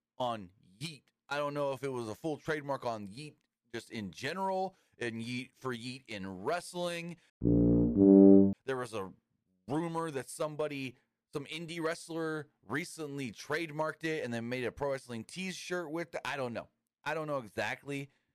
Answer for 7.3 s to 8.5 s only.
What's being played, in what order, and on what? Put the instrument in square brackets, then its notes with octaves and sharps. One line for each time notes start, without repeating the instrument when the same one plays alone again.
[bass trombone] A#1
G2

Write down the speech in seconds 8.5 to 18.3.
There was a rumor that somebody some indie wrestler recently trademarked it and then made a pro wrestling t-shirt with it. I don't know. I don't know exactly